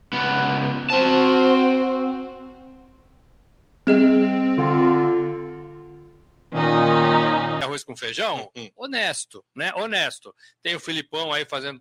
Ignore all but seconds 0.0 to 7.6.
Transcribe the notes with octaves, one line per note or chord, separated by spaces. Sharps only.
C#2 B3
C4 F#4 C5 A5
G3 C4 G#4 D#5
D3 F4
A#2 D#3 C#4 D#4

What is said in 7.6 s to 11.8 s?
arroz com feijão? Uhum. Honesto, né? Honesto. Tem o Filipão aí fazendo